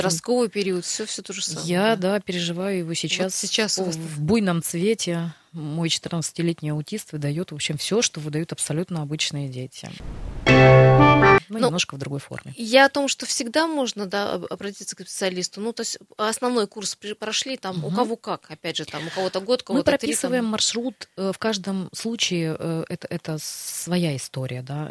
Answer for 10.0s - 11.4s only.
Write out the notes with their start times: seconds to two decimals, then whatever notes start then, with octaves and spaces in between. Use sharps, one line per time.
10.47 C2 C3 A3 E5 C#6
10.98 D4
11.21 G3 A3 G4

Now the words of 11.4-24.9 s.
Ну, Но немножко в другой форме. Я о том, что всегда можно да, обратиться к специалисту. Ну, то есть основной курс прошли, там, угу. у кого как, опять же, там, у кого-то год, у кого-то Мы прописываем три, там... маршрут. Э, в каждом случае э, это, это своя история, да.